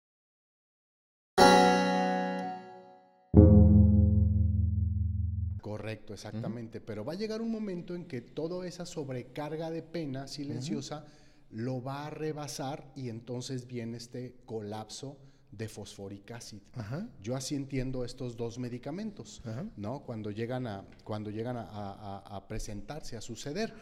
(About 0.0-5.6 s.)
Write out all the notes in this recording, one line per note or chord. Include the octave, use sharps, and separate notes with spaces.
F#3 B3 C#4
E2 G#2